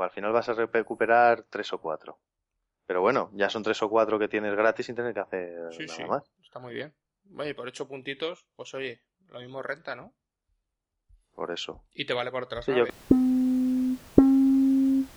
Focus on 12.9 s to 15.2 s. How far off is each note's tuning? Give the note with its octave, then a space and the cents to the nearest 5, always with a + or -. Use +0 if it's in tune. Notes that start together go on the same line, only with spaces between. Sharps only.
C4 -40
C4 +45